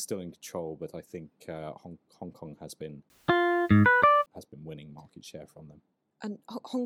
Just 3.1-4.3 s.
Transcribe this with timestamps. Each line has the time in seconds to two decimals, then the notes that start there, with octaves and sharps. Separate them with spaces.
3.29 F4
3.71 G#2
3.86 B4
4.03 D5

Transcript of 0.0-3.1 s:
still in control, but I think uh, Hong, Hong Kong has been